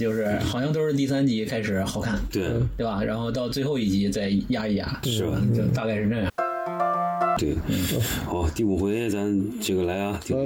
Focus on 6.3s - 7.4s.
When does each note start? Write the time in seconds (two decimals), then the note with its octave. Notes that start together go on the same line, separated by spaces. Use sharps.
6.38 F4 C5 E5
6.66 F3
6.80 D5 F5
6.93 F3
7.21 F4 E5